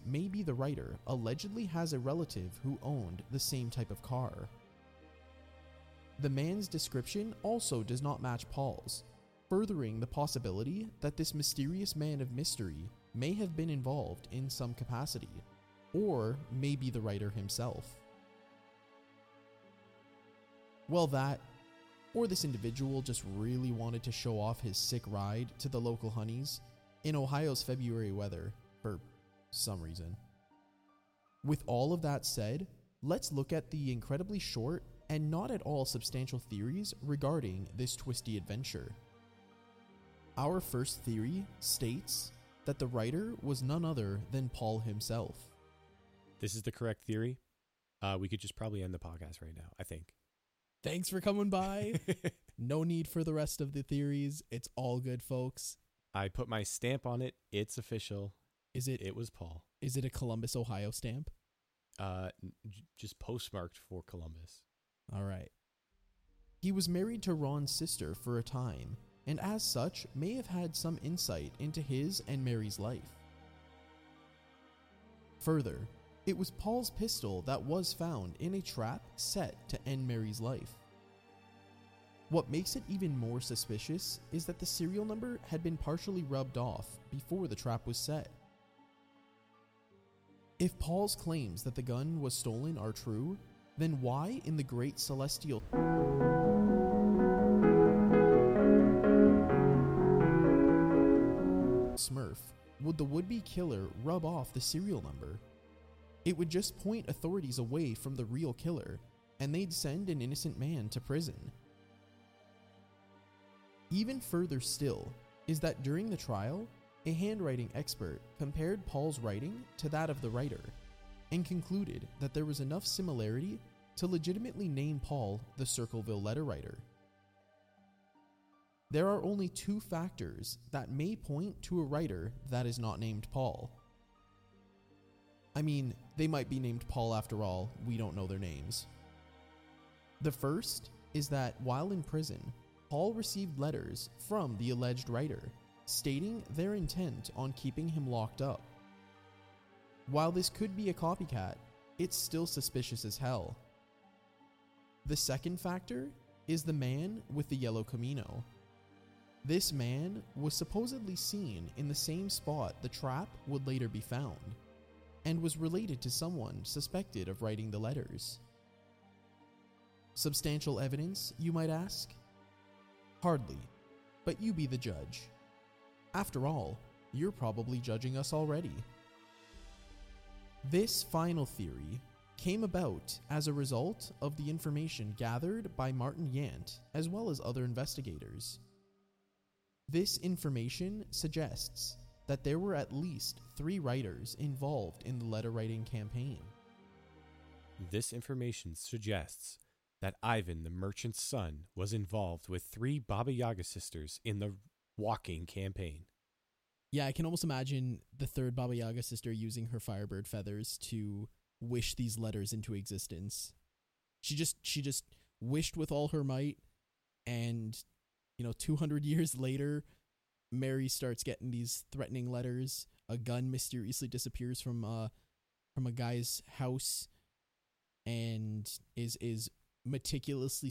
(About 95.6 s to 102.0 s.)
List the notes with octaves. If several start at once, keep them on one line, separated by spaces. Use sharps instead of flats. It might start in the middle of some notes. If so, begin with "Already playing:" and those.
E3 B3
C#3
E3 B3
G#2
F#3 B3
G#2
F#3 B3
G#2
E3 B3 G#4
G#2
E3 B3 G#4
B2
G#3 C#4
B2
G#3 C#4
E2
C#3 F#3
E2
C#3 F#3
E3
C#4 E4 G#4
E3
C#4 E4 G#4
B2
F#3 C#4
B2